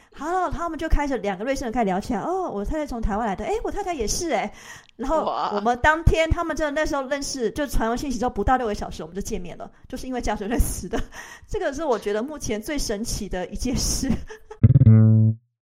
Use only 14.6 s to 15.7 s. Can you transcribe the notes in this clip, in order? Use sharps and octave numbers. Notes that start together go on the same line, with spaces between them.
A2
C3
C#3
C3
A2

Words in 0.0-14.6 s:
好，他们就开始两个瑞士人开始聊起来。哦，我太太从台湾来的，哎，我太太也是哎。然后我们当天他们真的那时候认识，就传完信息之后不到六个小时我们就见面了，就是因为这样子认识的。这个是我觉得目前最神奇的一件事，